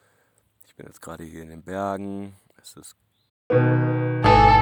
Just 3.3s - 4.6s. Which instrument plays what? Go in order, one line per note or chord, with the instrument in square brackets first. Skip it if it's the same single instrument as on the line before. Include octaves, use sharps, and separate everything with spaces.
[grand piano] B2 D#3 B3
[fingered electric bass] G#1 [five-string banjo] E3 G#4 [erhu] A4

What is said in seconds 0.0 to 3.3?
Ich bin jetzt gerade hier in den Bergen. Es ist